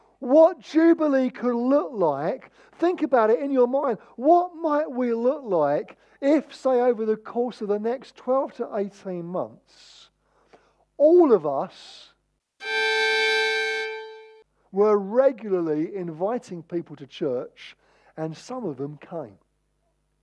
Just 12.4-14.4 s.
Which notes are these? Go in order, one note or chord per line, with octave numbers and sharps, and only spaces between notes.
A4 G5